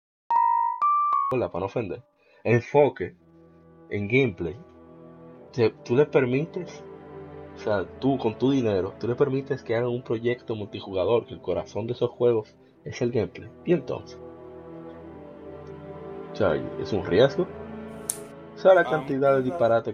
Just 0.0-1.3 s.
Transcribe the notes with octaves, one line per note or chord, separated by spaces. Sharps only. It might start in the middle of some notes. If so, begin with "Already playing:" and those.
A#5
B5
D6
C#6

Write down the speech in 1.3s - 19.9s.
¿verdad? Para no ofender. Enfoque en gameplay. O sea, tú le permites, o sea, tú con tu dinero, tú le permites que hagan un proyecto multijugador, que el corazón de esos juegos es el gameplay. Y entonces, o sea, es un riesgo. O sea, la cantidad de disparate